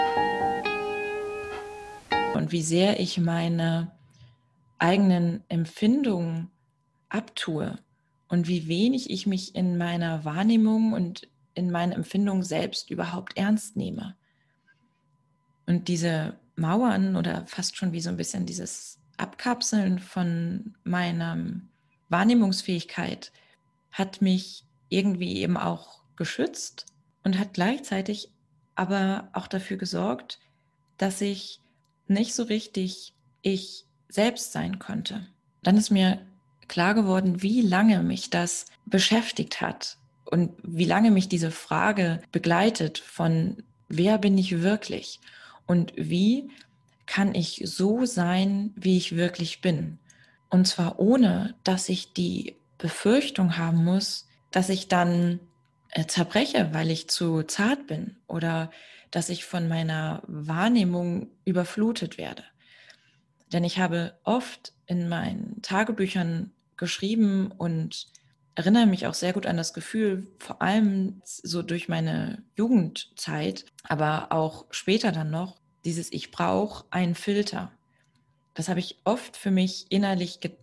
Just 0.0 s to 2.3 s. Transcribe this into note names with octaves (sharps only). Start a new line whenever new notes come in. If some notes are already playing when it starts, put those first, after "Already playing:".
Already playing: A#4 G5
G#5
G5
G#4
A#4 G#5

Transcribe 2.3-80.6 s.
und wie sehr ich meine eigenen Empfindungen abtue und wie wenig ich mich in meiner Wahrnehmung und in meinen Empfindungen selbst überhaupt ernst nehme. Und diese Mauern oder fast schon wie so ein bisschen dieses Abkapseln von meiner Wahrnehmungsfähigkeit hat mich irgendwie eben auch geschützt und hat gleichzeitig aber auch dafür gesorgt, dass ich nicht so richtig ich selbst sein konnte. Dann ist mir klar geworden, wie lange mich das beschäftigt hat und wie lange mich diese Frage begleitet von wer bin ich wirklich und wie kann ich so sein, wie ich wirklich bin. Und zwar ohne, dass ich die Befürchtung haben muss, dass ich dann äh, zerbreche, weil ich zu zart bin oder dass ich von meiner Wahrnehmung überflutet werde. Denn ich habe oft in meinen Tagebüchern geschrieben und erinnere mich auch sehr gut an das Gefühl, vor allem so durch meine Jugendzeit, aber auch später dann noch, dieses Ich brauche einen Filter. Das habe ich oft für mich innerlich ge